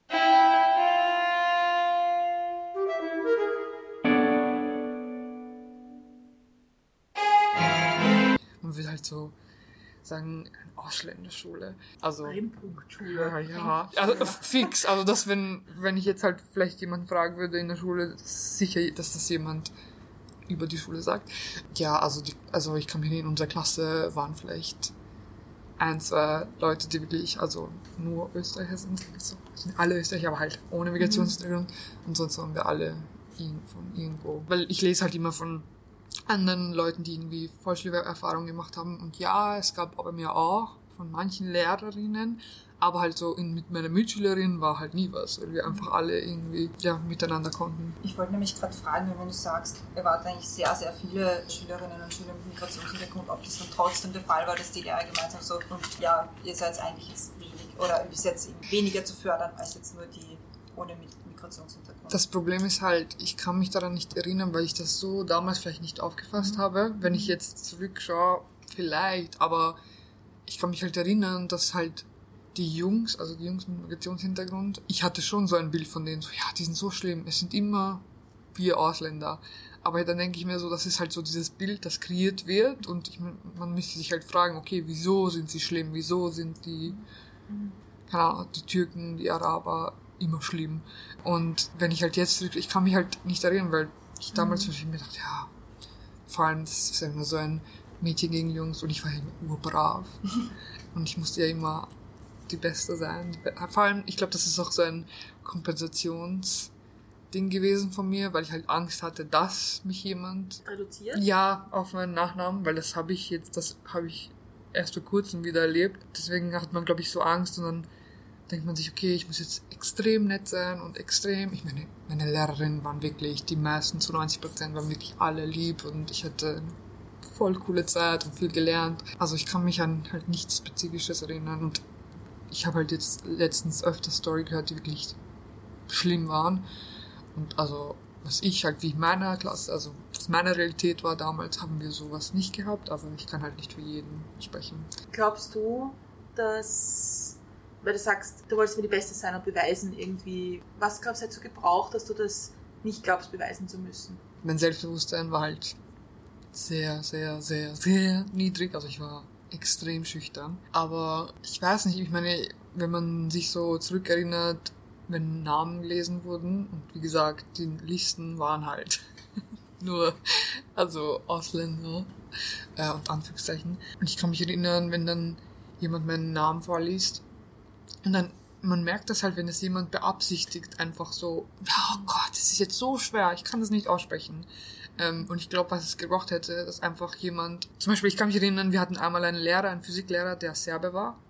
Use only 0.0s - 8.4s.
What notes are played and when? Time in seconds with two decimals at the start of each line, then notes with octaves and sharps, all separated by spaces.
0.10 E4 G5
0.75 F4
2.75 G4
2.88 E5
3.01 E4
3.24 A#4
3.37 G#4
4.04 B3 D4 A4 C#5 D5
7.18 G#4
7.56 E3 E4 F4 F6
7.98 G#3 C4 A4 B4